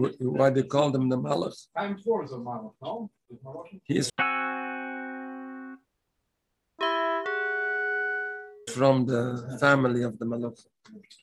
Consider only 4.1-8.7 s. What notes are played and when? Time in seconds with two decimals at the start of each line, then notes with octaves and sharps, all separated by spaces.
4.19 C4 F#4 F#5 G#5 E6
6.81 E4 G4 E5
7.26 G#4 F#5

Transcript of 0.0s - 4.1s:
why they call them the Malach? Time four is a model, no? He's